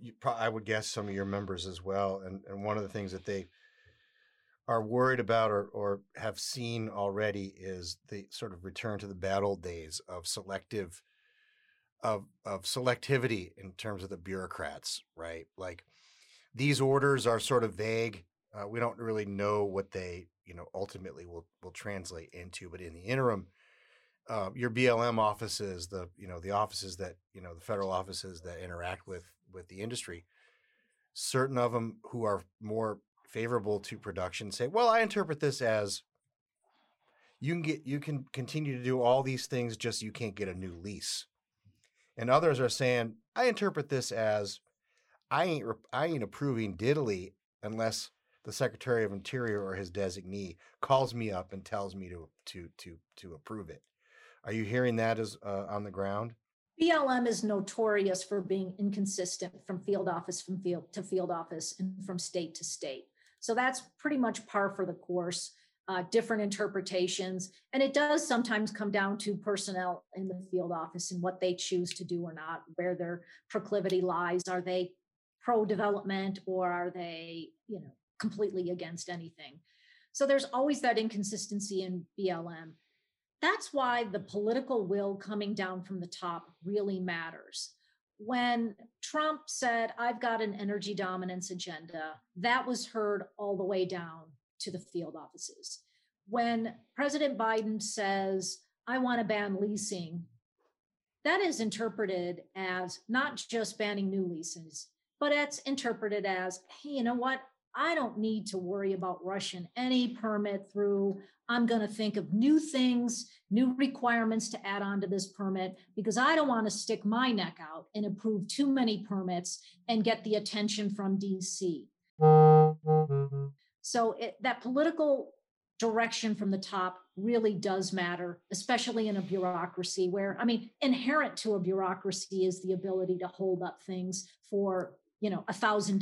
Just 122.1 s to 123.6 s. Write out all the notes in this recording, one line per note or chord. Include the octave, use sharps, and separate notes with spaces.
D#3
D#3
C#3
C#3